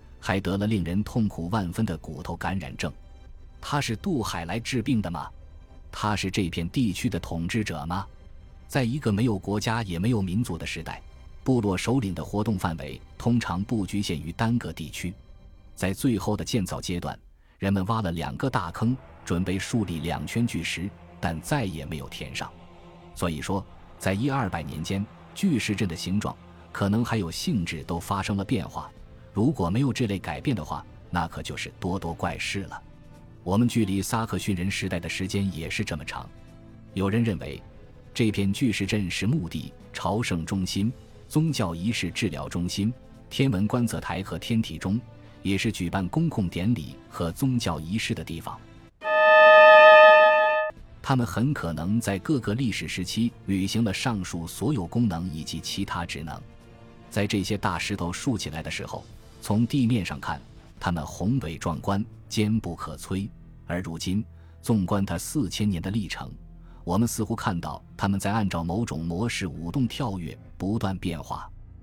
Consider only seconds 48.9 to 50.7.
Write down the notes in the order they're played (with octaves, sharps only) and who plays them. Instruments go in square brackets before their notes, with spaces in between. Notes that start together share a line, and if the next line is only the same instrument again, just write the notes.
[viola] D#5 A5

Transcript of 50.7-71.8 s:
他们很可能在各个历史时期履行了上述所有功能以及其他职能。在这些大石头竖起来的时候，从地面上看，它们宏伟壮观、坚不可摧；而如今，纵观它四千年的历程。我们似乎看到他们在按照某种模式舞动跳跃，不断变化。